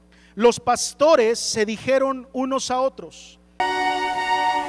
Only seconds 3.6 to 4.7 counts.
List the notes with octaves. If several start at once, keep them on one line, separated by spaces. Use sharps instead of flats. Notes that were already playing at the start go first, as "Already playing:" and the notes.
Already playing: D4 F#4 F#5 A#5
D4 F#4 F#5 A#5